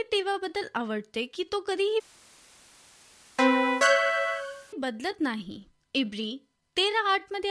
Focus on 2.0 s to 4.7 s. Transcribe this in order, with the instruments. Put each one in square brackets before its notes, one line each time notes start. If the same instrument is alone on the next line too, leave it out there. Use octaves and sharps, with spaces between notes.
[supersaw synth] C4 [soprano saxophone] B4
[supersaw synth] C#5 F#6 G6 [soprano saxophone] E5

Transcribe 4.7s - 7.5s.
बदलत नाही. इब्री तेरा आठमध्ये